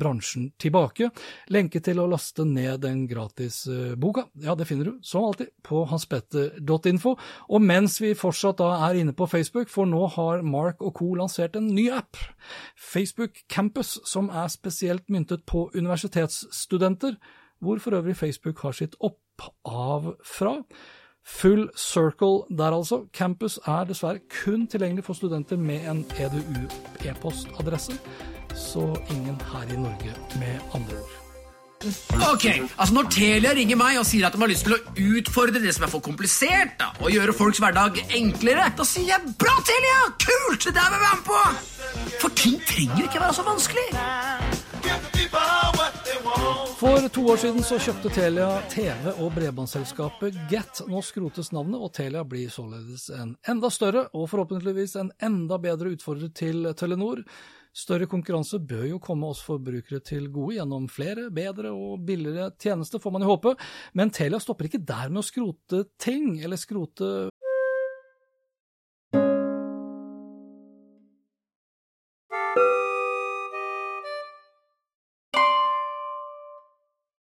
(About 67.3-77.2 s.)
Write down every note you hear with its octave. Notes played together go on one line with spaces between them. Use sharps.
C5
G#3 C#4
G4 A4 F5
G4 B4 D#6
G4 D#5
D5
D5 C6